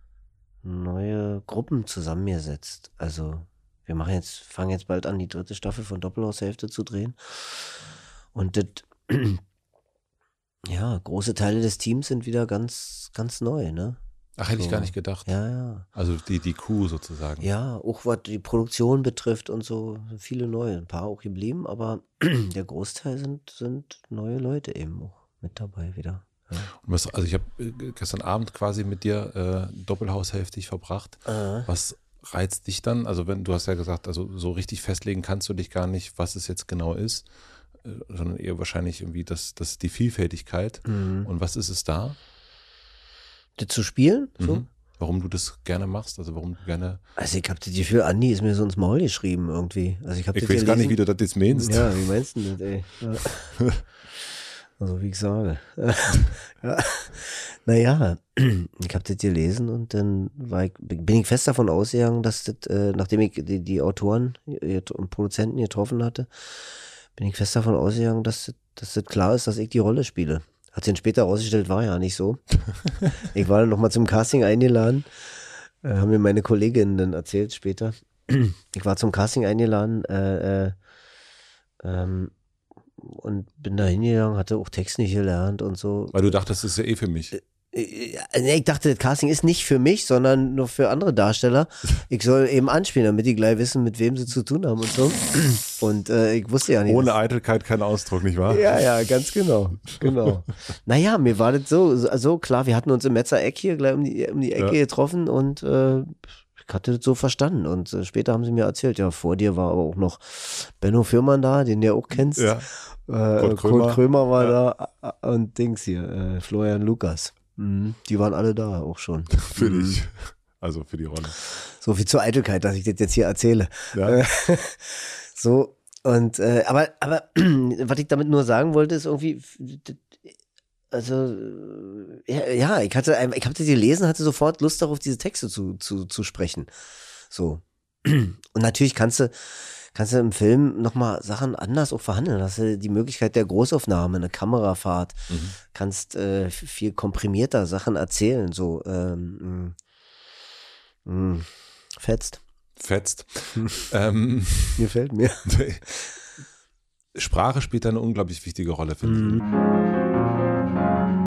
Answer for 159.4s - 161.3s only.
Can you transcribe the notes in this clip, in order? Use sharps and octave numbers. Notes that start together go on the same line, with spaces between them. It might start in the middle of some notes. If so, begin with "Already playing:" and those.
Already playing: G#2
F3 G#3 C#4 G#4
F3
C4 F#4
A#2
F3 C4
F#2
C#3 G#3 C#4 F4
F#2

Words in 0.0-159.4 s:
neue Gruppen zusammengesetzt. Also wir machen jetzt, fangen jetzt bald an, die dritte Staffel von Doppelhaushälfte zu drehen. Und das, ja, große Teile des Teams sind wieder ganz, ganz neu, ne? Ach, hätte so. ich gar nicht gedacht. Ja, ja. Also die, die Crew sozusagen. Ja, auch was die Produktion betrifft und so, viele neue. Ein paar auch geblieben, aber der Großteil sind, sind neue Leute eben auch mit dabei wieder. Ja. Was, also ich habe äh, gestern Abend quasi mit dir äh, doppelhaushälftig verbracht. Aha. Was reizt dich dann? Also wenn du hast ja gesagt, also so richtig festlegen kannst du dich gar nicht, was es jetzt genau ist, äh, sondern eher wahrscheinlich irgendwie das, das die Vielfältigkeit. Mhm. Und was ist es da? Das zu spielen? So? Mhm. Warum du das gerne machst, also warum du gerne. Also ich hab das Gefühl, Andi ist mir so ins Maul geschrieben irgendwie. Also ich, hab ich weiß gar nicht, wie du das jetzt meinst. Ja, wie meinst du das, ey? Ja. Also wie ich sage. ja. Naja, ich habe das gelesen und dann war ich, bin ich fest davon ausgegangen, dass das, äh, nachdem ich die, die Autoren und Produzenten getroffen hatte, bin ich fest davon ausgegangen, dass das, dass das klar ist, dass ich die Rolle spiele. Hat sich dann später herausgestellt, war ja nicht so. ich war dann nochmal zum Casting eingeladen, äh, haben mir meine Kolleginnen dann erzählt später. ich war zum Casting eingeladen, äh, äh, ähm, und bin da hingegangen, hatte auch Text nicht gelernt und so. Weil du dachtest, das ist ja eh für mich. Äh, äh, ich dachte, das Casting ist nicht für mich, sondern nur für andere Darsteller. Ich soll eben anspielen, damit die gleich wissen, mit wem sie zu tun haben und so. Und äh, ich wusste ja nicht. Ohne Eitelkeit kein Ausdruck, nicht wahr? Ja, ja, ganz genau. Genau. naja, mir war das so, so klar, wir hatten uns im Metzer-Eck hier gleich um die, um die Ecke ja. getroffen und äh, hatte das so verstanden. Und äh, später haben sie mir erzählt, ja, vor dir war aber auch noch Benno Firmann da, den du ja auch kennst. Ja. Äh, Kurt, Krömer. Kurt Krömer war ja. da äh, und Dings hier, äh, Florian Lukas. Mhm. Die waren alle da auch schon. für mhm. dich. Also für die Rolle. So viel zur Eitelkeit, dass ich das jetzt hier erzähle. Ja. Äh, so, und äh, aber, aber was ich damit nur sagen wollte, ist irgendwie, also ja, ja ich hatte, ich habe das gelesen, hatte sofort Lust darauf, diese Texte zu, zu, zu sprechen. So. Und natürlich kannst du, kannst du im Film nochmal Sachen anders auch verhandeln. Hast du die Möglichkeit der Großaufnahme, eine Kamerafahrt, mhm. kannst äh, viel komprimierter Sachen erzählen, so ähm, mh, mm, mm, fetzt. Fetzt. ähm, mir fällt mir. Sprache spielt eine unglaublich wichtige Rolle, finde mhm.